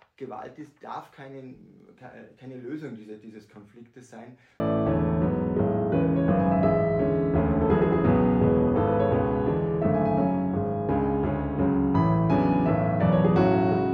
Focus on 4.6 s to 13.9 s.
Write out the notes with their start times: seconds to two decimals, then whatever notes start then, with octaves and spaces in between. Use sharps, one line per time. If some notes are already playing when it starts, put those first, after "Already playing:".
Already playing: A1 A2 E3 A3 C#4 D5
4.86 E1 E2 D3 A3 C#5
5.21 G#2 F#3 B3
5.56 B1 A2 G#3
5.92 E2 C#3 G#3 C#4 B4
6.03 B4
6.16 C#5
6.28 G#1 F#2 C#3 B4
6.39 G#5
6.51 E5
6.63 A1 G#2 G#3 E5
6.99 E2 D3 G#3 C#4
7.34 E1 D2 D3 A3 C#4
7.61 A4
7.69 F#1 F#2 E3 G#4
7.82 G#4
7.92 G#4
8.04 C#2 B2 F#3 B3
8.40 E1 E2 B2 G#3 B3
8.75 G#1 G#2 G#3 B3 A4
8.87 B4
8.99 C#5
9.10 C#2 B2 G#3 B3
9.46 E2 D3 G#3 D4
9.82 G#1 F#2 D3 A3 E5
9.94 G#5
10.05 G#5
10.17 F#2 C#3 F#3 C#4
10.53 G#1 G#2 G#3
10.89 C#2 C#3 G#3 D4 G#5
11.23 D2 C#3 G#3 C#4
11.58 C#2 C#3 F#3
11.94 A1 A2 E3 B5
12.30 E2 C#3 F#3 B3 D4 G#5
12.65 B1 A2 E3 E5
13.00 F#1 E2 B2 F#3 D5
13.12 C#5
13.24 G#4
13.36 B1 A2 F#3 C#4 F#4
13.71 C#3 G#3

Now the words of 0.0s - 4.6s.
Gewalt ist, darf keine, keine Lösung dieses Konfliktes sein,